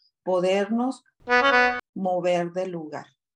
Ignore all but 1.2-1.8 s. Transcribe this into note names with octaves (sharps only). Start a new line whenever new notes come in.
B3
C#4
B3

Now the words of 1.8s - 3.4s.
mover del lugar.